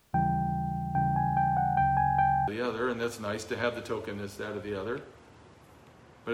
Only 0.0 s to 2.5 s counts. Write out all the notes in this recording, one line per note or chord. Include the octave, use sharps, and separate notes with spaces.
D#2 C#3 E3 G3 G5
D#2 C#3 E3 G3 G5
G#5
G5
F#5
D2 C#3 F#3 G5
G#5
G5